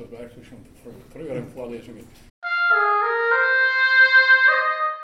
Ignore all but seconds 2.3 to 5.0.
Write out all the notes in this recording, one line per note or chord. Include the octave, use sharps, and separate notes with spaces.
F5
G#4
A#4
C5
D#5